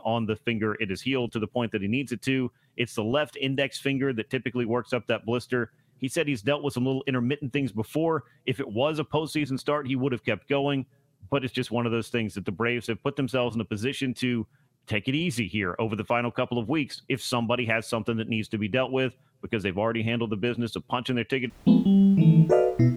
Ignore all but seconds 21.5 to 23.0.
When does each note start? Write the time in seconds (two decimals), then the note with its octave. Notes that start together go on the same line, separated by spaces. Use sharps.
21.67 F3 G#3 A3 B3 C4
21.86 G3
22.17 D#3 E3 A3
22.49 F#4 A4 B4 D5 D#5 F5
22.79 B2 E4